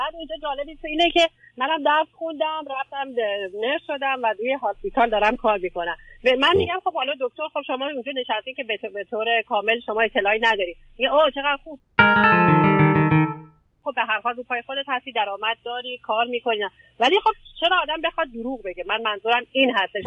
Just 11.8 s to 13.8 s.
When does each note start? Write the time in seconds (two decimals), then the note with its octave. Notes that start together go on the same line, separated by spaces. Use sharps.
11.99 G#3 A#4
12.16 G#3
12.24 A4
12.32 F3
12.48 D#3
12.64 G3
12.79 D#3
12.95 D#3
13.11 D#3